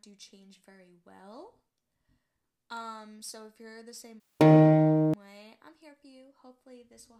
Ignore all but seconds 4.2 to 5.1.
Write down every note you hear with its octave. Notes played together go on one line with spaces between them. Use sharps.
D#3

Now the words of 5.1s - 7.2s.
way i'm here for you. Hopefully this will